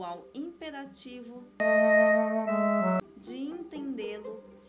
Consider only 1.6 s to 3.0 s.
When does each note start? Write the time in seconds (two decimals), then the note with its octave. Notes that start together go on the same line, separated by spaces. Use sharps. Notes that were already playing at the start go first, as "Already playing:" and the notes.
Already playing: A3 D#5
2.47 G#3 E5
2.81 F#3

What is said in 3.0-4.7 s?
de entendê-lo